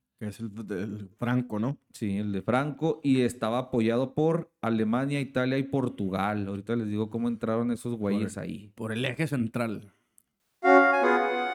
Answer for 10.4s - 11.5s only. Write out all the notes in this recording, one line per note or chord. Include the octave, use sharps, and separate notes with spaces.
C#4 F#4 F5
G#5
B3 F4 G#4 F#5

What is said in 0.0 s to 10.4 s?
Que es el, del Franco, ¿no? sí, el de Franco, y estaba apoyado por Alemania, Italia y Portugal. Ahorita les digo cómo entraron esos güeyes el- ahí. Por el eje central.